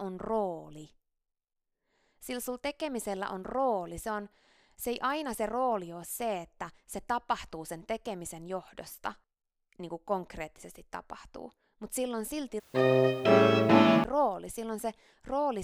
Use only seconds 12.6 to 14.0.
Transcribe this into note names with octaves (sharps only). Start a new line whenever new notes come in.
C3 D#5
A2 G3 C#4 G#4 E5
E3 G#3 A#3 C#4 D4 E4 E5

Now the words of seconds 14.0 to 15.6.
rooli, silloin se rooli